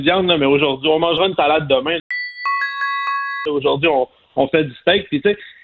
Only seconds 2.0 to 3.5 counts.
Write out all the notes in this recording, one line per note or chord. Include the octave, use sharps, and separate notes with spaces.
B6
C#6
G#6
G#6
C#6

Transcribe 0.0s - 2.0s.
viande, mais aujourd'hui, on mangera une salade demain.